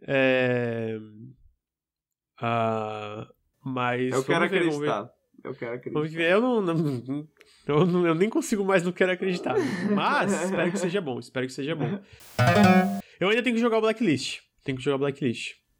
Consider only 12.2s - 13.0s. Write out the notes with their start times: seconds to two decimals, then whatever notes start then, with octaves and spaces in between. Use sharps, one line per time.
12.39 B2
12.47 F3
12.55 G#3
12.64 F#3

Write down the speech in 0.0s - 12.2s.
É... Ah, mas. Eu quero ver, acreditar. Eu quero acreditar. Eu não, não, eu, não, eu nem consigo mais, não quero acreditar. Mas espero que seja bom, espero que seja bom.